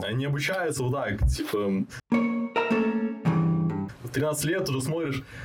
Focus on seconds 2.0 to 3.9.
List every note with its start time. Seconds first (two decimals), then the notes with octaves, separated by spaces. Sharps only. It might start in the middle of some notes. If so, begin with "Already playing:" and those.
2.12 A#3 C#5
2.56 A#4 E5 A#5
2.70 A3 A#3 C#4 A4
3.25 E2 G2 C#3 E3
3.70 G2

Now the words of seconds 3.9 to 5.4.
в 13 лет уже смотришь.